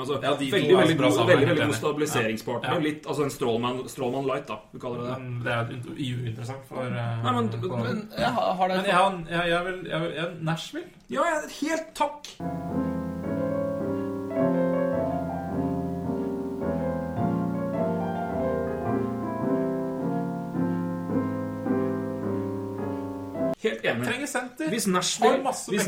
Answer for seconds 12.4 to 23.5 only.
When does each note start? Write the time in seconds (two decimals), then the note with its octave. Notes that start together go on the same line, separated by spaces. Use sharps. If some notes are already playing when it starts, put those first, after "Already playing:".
Already playing: F2 C#3 E3 F5
12.68 F2 E3 G#3 C4
13.23 G#2 E3 G#3 C#4 C#5
13.37 C5
13.51 C#5
13.80 G#2 G3 C#4
14.30 E5
14.36 C3 F3 C4 C#5
14.54 C5
14.73 C#5
14.92 F2 C#3 E3 E5
15.10 F5
15.29 G5
15.48 F2 C#3 G3
16.04 C3 G3 A#3 C#4
16.60 E2 E3 G#3 C4 C#5
16.80 C5
17.16 A#2 F3 G#3 C#4 F5
17.36 F5
17.55 C#5
17.72 G2 F3 A#3 E5
18.00 G5
18.15 F5
18.29 E2 C#3 G3 E5
18.40 C5
18.48 A#4
18.67 G#4
18.81 F4
18.85 A#2 G#3 C4 G4
19.05 F4
19.23 E4
19.41 C3 E3 G3 C4 E4
19.98 C#3 F3 A#3
20.54 G#2 F3 C4 F4
21.09 G#2 E3 G#3 C4
21.65 G#2 E3 G#3 C4 G4
22.23 G#2 G3 C#4
22.78 G2 G3 C#4 G#4
23.35 E3 G3 C4 E5